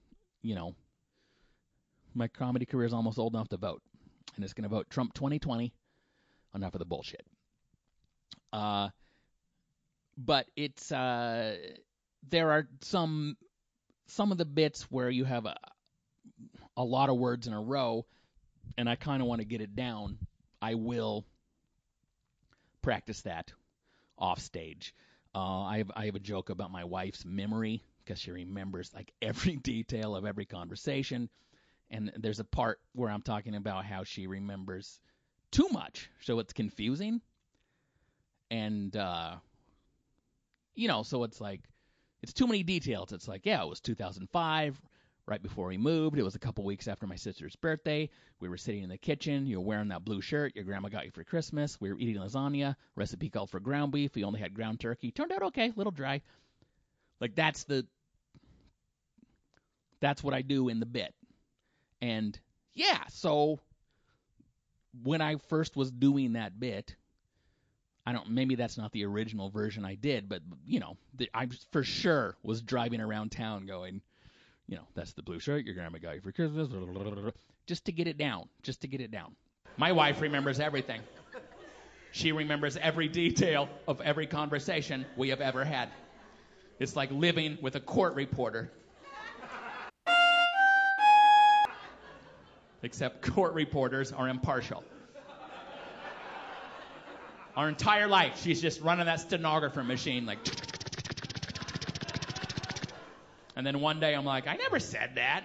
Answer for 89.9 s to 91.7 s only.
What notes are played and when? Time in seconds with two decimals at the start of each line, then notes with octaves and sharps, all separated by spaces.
90.07 F5
90.54 G5
91.00 G#5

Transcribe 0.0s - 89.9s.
You know my comedy career is almost old enough to vote and it's going to vote trump 2020 enough of the bullshit. Uh but it's uh there are some some of the bits where you have a a lot of words in a row and I kind of want to get it down I will practice that off stage. Uh, I have I have a joke about my wife's memory because she remembers like every detail of every conversation, and there's a part where I'm talking about how she remembers too much, so it's confusing, and uh, you know, so it's like it's too many details. It's like yeah, it was 2005 right before we moved. It was a couple weeks after my sister's birthday. We were sitting in the kitchen. You were wearing that blue shirt your grandma got you for Christmas. We were eating lasagna. Recipe called for ground beef. We only had ground turkey. Turned out okay, a little dry. Like that's the that's what I do in the bit. And yeah, so when I first was doing that bit, I don't maybe that's not the original version I did, but you know, the, I for sure was driving around town going, you know, that's the blue shirt your grandma got you for Christmas, just to get it down, just to get it down. My wife remembers everything. She remembers every detail of every conversation we have ever had. It's like living with a court reporter.